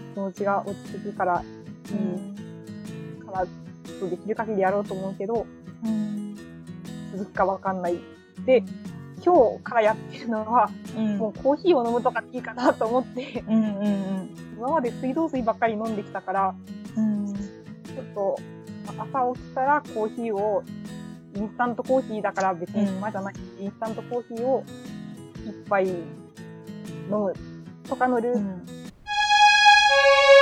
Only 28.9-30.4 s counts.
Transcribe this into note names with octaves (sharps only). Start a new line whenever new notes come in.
G#5
C#5